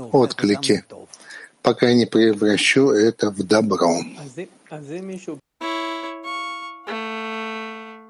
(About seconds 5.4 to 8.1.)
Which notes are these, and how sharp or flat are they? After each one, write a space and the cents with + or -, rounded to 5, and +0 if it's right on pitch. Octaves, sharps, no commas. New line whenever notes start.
E4 +0 C#5 +0
F5 +5 C#6 -5
A3 +10 F5 +40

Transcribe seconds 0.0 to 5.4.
отклики, пока я не превращу это в добро.